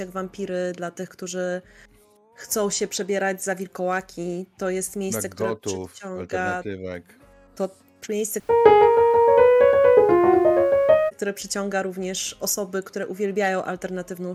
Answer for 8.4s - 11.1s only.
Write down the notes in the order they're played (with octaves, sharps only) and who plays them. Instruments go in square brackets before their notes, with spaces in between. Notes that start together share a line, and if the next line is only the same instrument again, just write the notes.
[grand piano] A#4
G#4
A#4
A#4
A#4
C#5
B4
C#5
C#5
B4
G#4
F4
F#4
F4
D#5
C#5
C#5
D#5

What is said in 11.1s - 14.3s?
które przyciąga również osoby, które uwielbiają alternatywną